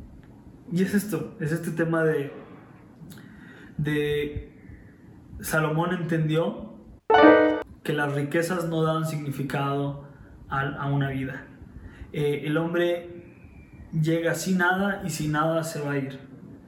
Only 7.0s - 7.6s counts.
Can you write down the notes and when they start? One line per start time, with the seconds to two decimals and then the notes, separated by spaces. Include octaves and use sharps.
7.10 A4
7.14 F#5
7.18 D5
7.23 D#4
7.27 B4